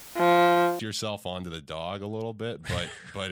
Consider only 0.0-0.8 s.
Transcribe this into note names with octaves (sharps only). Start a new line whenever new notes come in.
F3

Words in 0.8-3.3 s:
yourself onto the dog a little bit, but but